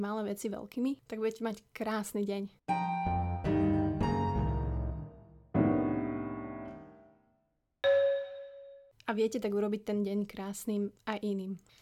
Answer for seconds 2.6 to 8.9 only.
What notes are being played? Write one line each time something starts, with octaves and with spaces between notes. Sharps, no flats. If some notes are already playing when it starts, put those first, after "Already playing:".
F3 G5 A#5
F2
D2 G2 D#3 G3
F#2 C#3 G3 A#3 A#5
C2 A2 D#3
C2 A2 D#3 B3 C#4 D4
C#5